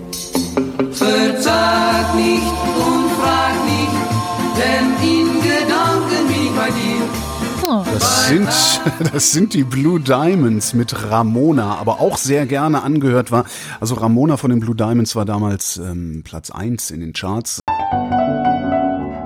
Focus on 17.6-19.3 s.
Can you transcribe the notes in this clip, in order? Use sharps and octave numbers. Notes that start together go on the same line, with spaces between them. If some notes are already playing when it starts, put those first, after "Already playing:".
A5
G5
G1 F#5
G1 F#5
E5
D3
F#2 F#5
F#2
E5
F#2
D2